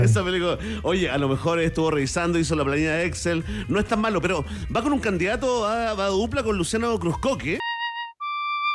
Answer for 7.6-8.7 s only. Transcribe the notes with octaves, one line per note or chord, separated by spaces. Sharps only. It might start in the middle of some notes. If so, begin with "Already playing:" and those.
Already playing: A#5
D6